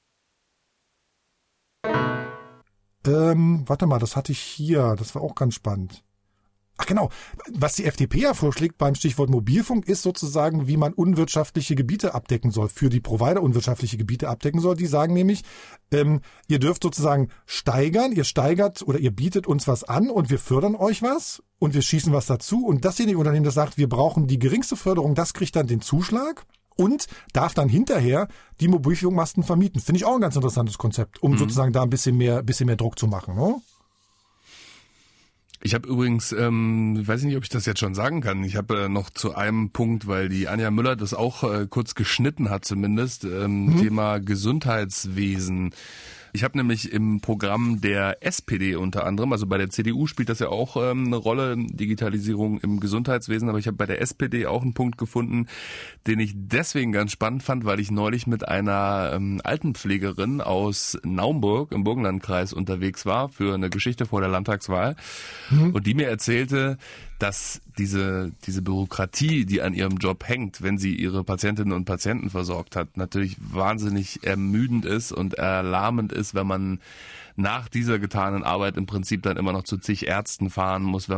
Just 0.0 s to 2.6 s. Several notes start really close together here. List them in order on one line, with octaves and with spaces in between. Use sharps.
A3 D#4 B2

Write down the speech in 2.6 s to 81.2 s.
Ähm, warte mal, das hatte ich hier. Das war auch ganz spannend. Ach genau, was die FDP ja vorschlägt beim Stichwort Mobilfunk ist sozusagen, wie man unwirtschaftliche Gebiete abdecken soll, für die Provider unwirtschaftliche Gebiete abdecken soll. Die sagen nämlich, ähm, ihr dürft sozusagen steigern, ihr steigert oder ihr bietet uns was an und wir fördern euch was und wir schießen was dazu. Und dasjenige Unternehmen, das sagt, wir brauchen die geringste Förderung, das kriegt dann den Zuschlag und darf dann hinterher die Mobilfunkmasten vermieten. Finde ich auch ein ganz interessantes Konzept, um mhm. sozusagen da ein bisschen mehr, bisschen mehr Druck zu machen. Ne? Ich habe übrigens, ähm, weiß ich nicht, ob ich das jetzt schon sagen kann. Ich habe äh, noch zu einem Punkt, weil die Anja Müller das auch äh, kurz geschnitten hat, zumindest ähm, mhm. Thema Gesundheitswesen. Ich habe nämlich im Programm der SPD unter anderem, also bei der CDU spielt das ja auch ähm, eine Rolle, Digitalisierung im Gesundheitswesen, aber ich habe bei der SPD auch einen Punkt gefunden, den ich deswegen ganz spannend fand, weil ich neulich mit einer ähm, Altenpflegerin aus Naumburg im Burgenlandkreis unterwegs war für eine Geschichte vor der Landtagswahl mhm. und die mir erzählte, dass diese, diese Bürokratie, die an ihrem Job hängt, wenn sie ihre Patientinnen und Patienten versorgt hat, natürlich wahnsinnig ermüdend ist und erlahmend ist, wenn man nach dieser getanen Arbeit im Prinzip dann immer noch zu zig Ärzten fahren muss, wenn